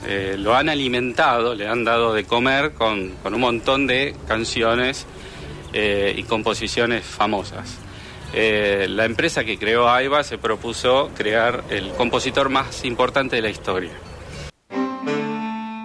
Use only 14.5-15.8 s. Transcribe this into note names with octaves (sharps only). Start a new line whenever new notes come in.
G2 G3 C4
D3 A3